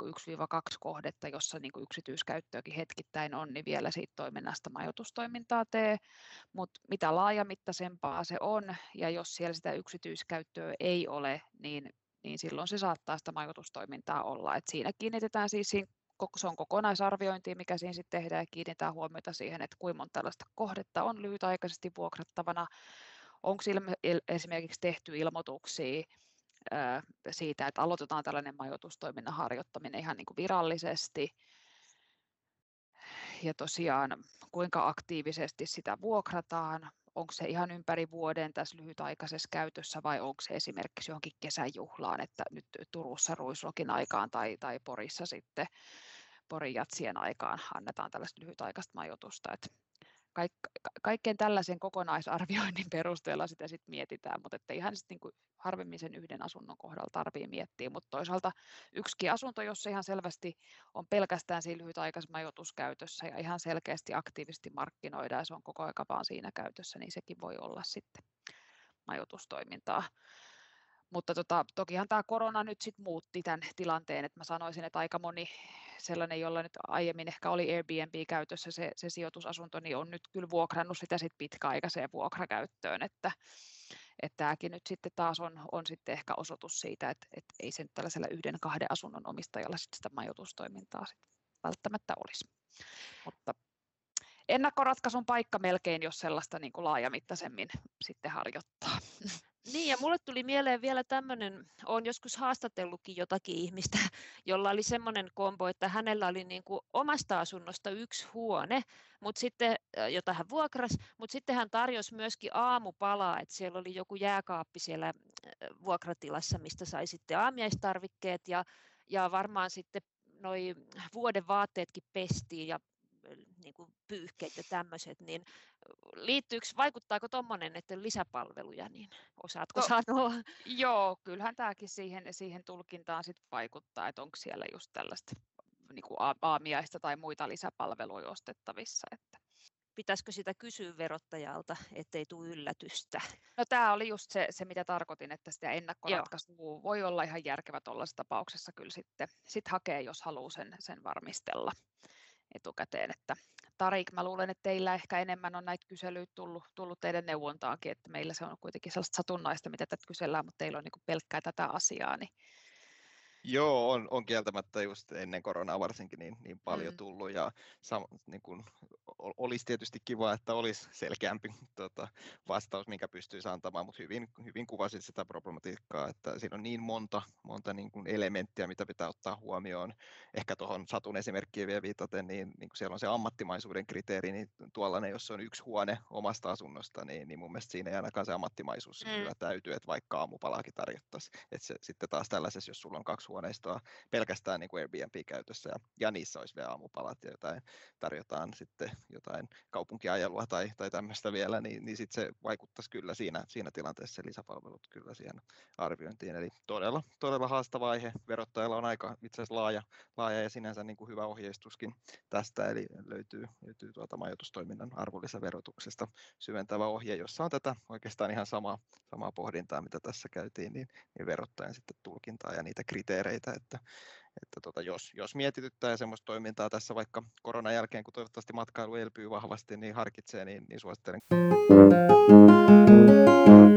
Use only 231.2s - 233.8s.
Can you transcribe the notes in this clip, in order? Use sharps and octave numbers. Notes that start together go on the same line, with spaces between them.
F3
G#4
G2 F3
F3
G#4
G#2 G#3
F4
G#3
A#2 G#3
C#4
F4
G#2 G#3